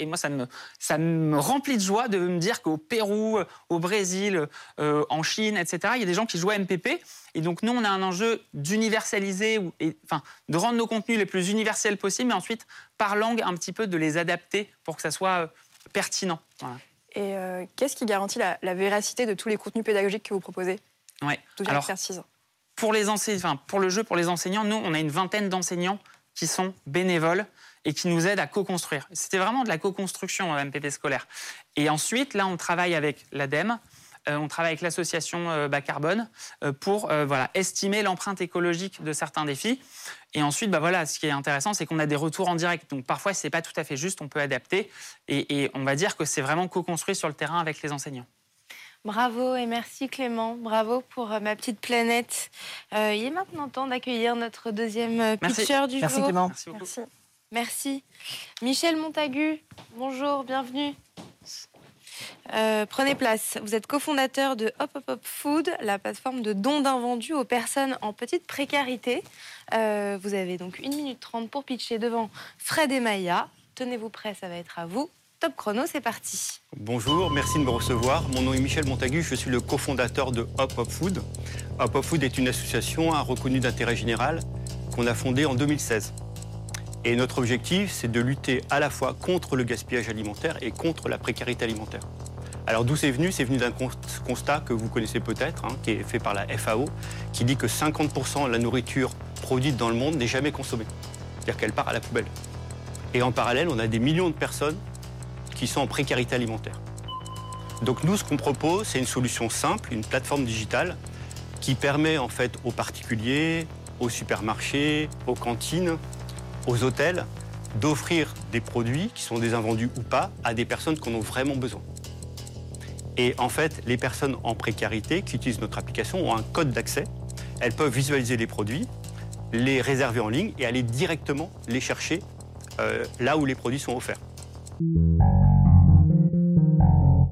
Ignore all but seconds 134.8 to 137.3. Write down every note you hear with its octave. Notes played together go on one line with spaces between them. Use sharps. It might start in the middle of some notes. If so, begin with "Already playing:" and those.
Already playing: E3
E2
F#1
F#1
F2
D#3
F3
F3
D#3
F1
C#3